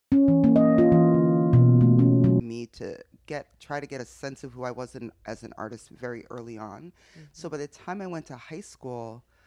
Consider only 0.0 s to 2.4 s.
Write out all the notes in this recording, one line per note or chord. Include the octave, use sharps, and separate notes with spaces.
C#4
E3
A#3
D#5
F4
E3
D3
B2
A3
C#4
F#3